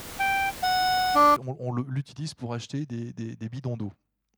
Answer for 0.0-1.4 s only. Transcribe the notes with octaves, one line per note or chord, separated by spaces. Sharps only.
G5
F#5
D4